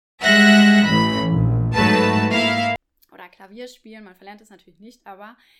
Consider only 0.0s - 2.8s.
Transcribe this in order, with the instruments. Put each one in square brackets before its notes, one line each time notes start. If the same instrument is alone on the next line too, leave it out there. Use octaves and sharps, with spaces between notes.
[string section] G3 G#3 E5 F#5 F#6 A#6
A1 E3 B5
A#1
G#2 F#3 A3 B4 A5
A#3 E4 F5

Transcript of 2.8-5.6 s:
Oder Klavier spielen, man verlernt es natürlich nicht, aber